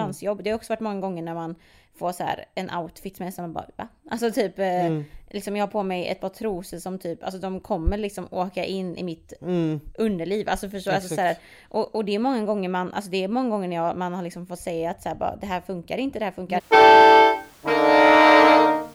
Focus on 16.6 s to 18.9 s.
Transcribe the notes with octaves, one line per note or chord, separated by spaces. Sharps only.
D4 E4 G4 A4
D3 A#3 D#4